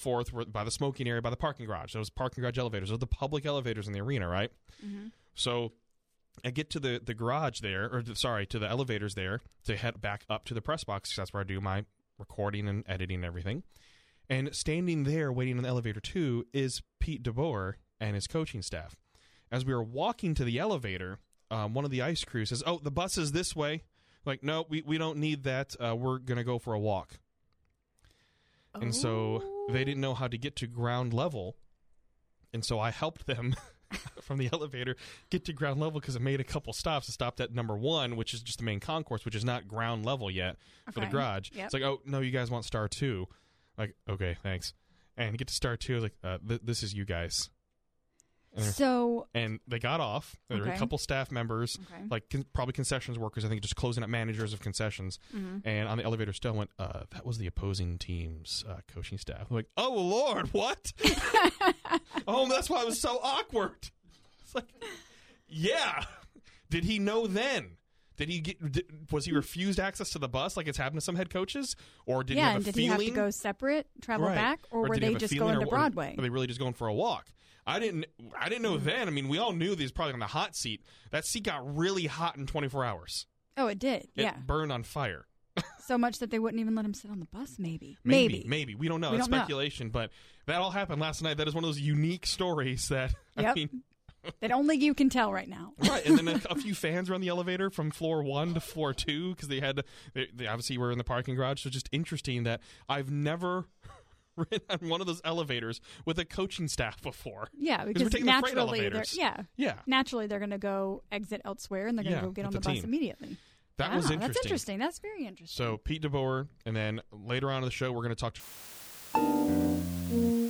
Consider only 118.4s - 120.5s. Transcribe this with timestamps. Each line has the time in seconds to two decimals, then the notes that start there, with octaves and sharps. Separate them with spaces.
119.15 D#2 B3 D4 D#4 A#4 A5
119.48 F2
120.11 A#3